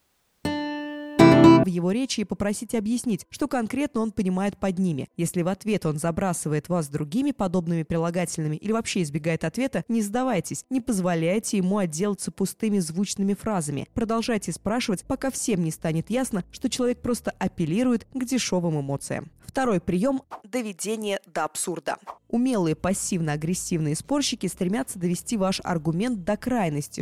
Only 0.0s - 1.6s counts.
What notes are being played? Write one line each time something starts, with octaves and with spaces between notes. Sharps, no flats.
D4
C3 E3 A3 E4
D4
E4